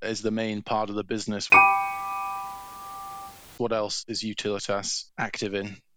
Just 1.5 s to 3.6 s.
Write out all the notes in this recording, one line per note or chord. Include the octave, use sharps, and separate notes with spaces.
G5 B5 D6 C#7 D#7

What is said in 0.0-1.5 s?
is the main part of the business.